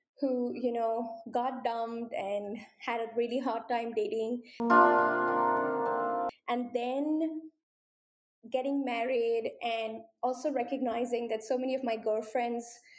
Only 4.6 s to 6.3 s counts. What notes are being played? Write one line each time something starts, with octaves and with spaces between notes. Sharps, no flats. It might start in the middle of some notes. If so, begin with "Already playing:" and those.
Already playing: A#3
C3 D4 F4
C3
D#3
D3
C4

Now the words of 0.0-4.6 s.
who you know got dumped and had a really hard time dating